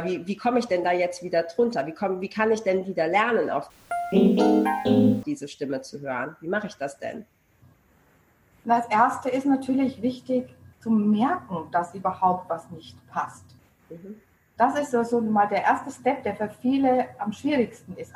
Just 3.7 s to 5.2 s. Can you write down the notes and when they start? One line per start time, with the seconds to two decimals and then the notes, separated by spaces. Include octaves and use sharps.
3.91 F5
4.12 F#3 G3 A3 B3
4.37 G#3 B3 D#4 A4 F5 F#5
4.65 G5 G#5 A#5 C6
4.85 A2 G#3 B3 C4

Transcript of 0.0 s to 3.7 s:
wie, wie komme ich denn da jetzt wieder drunter? Wie, komm, wie kann ich denn wieder lernen, auf